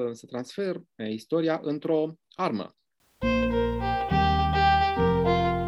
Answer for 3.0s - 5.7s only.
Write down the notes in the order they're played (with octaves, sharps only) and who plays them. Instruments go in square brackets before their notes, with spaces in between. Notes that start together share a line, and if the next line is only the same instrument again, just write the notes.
[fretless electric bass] A#1 A#2 A#3 [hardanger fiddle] C5
[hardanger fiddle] A#4
G4
[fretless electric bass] D#2 D#3 G3 C4 [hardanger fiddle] G4
[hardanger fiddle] G4
[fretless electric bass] F1 F2 F3 C4 [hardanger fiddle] A#4
[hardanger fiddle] F4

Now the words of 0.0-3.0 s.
să transfer istoria într-o armă.